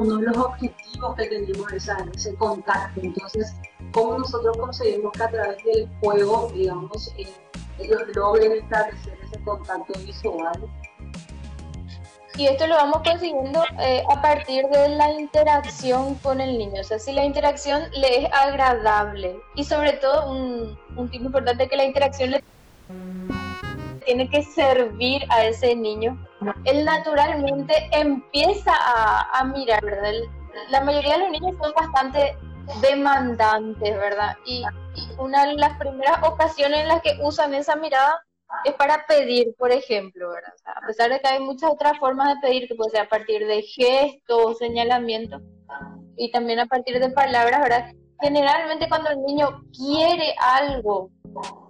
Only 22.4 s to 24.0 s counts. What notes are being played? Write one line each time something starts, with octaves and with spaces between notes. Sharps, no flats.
F#3
F2 G3 C4 F#4
D2 G2 C3 G#4
D#4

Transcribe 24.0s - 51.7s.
tiene que servir a ese niño, él naturalmente empieza a, a mirar, ¿verdad? la mayoría de los niños son bastante demandantes, ¿verdad? Y una de las primeras ocasiones en las que usan esa mirada es para pedir, por ejemplo, ¿verdad? a pesar de que hay muchas otras formas de pedir, que puede ser a partir de gestos, señalamientos, y también a partir de palabras, ¿verdad? Generalmente cuando el niño quiere algo,